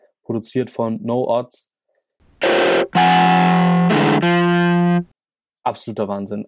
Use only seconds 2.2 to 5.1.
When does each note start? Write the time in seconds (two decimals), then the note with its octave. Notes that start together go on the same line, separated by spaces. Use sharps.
2.43 F4 G4 A#4 C5 C#5
2.95 F3 F#5 G#5
3.90 D3 E3 G#3 A3
4.23 F3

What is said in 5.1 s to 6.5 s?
Absoluter Wahnsinn.